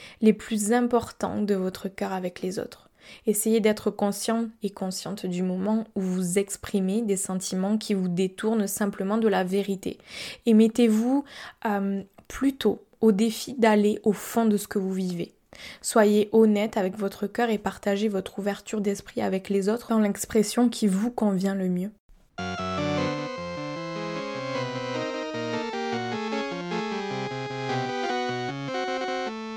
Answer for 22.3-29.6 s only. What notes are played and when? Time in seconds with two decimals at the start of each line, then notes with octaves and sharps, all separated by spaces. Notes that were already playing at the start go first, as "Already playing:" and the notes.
22.38 F#2 F5
22.58 F#2 E5
22.77 D3 D5
22.97 B3 C5
23.18 B3
23.38 F2
23.57 D3
23.76 E3
23.96 G#3
24.15 C#4
24.35 C3
24.55 B2 B4
24.75 C4
24.94 D#4 A#4
25.14 D#4
25.34 A#2 A#4
25.53 A#3 A4
25.73 A#3 G4
25.92 A#2 F#4
26.12 A3 G#4
26.32 C#4 G#4
26.51 F3
26.71 A3 G#4
26.91 G3
27.10 C3
27.31 C3
27.50 C3
27.69 B2 G4
27.89 B3
28.03 F4
28.09 B3 F#4
28.29 B2
28.48 C#3
28.68 C4
28.74 F#4
28.88 C4
29.01 F#4
29.08 C4
29.26 A3